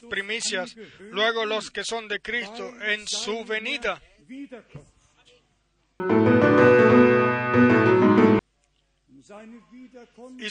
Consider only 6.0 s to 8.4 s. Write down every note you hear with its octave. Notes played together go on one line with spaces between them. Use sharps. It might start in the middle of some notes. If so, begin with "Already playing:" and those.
Already playing: F#3
A2 A3
B2 B3
D3 D4
B2 B3
A3
B2 B3
B2 B3
A2 A3
F#3
G#2 G#3
A2 A3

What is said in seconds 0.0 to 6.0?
primicias, luego los que son de Cristo en su venida.